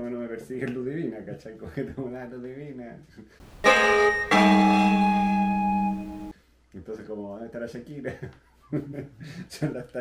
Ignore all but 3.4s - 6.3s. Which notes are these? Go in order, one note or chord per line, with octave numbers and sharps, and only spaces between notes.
G#3 A3 C5 A#6
G3 G#3 D#4 G#5